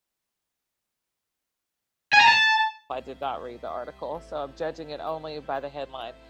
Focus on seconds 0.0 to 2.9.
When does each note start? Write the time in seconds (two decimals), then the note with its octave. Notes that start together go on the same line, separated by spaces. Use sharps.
2.14 G#5
2.21 A#5
2.28 A5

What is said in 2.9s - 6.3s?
I did not read the article, so I'm judging it only by the headline.